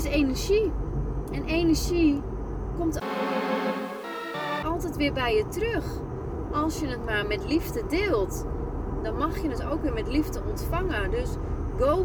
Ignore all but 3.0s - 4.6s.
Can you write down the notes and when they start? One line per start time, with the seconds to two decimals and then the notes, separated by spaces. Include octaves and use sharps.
3.01 F#3 G#3 A3 C4 C#4
4.04 E4 A#4
4.34 D3 F#3 D5 A5 A#5